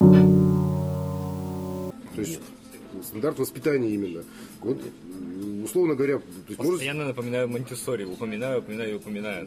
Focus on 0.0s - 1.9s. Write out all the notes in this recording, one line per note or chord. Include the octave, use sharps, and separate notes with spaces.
F#2 D3 F#3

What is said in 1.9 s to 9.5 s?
То есть стандарт воспитания именно. Вот, м, условно говоря, то есть может- Постоянно напоминаю Монтессори, упоминаю, упоминаю упоминаю.